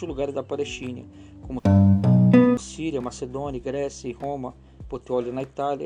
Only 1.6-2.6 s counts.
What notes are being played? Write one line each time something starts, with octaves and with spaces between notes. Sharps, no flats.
G2
B1
B3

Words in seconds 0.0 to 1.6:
lugares da Palestina, como